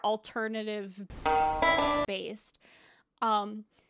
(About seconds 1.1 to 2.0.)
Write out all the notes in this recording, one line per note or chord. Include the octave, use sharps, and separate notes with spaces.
D#3
E4
D4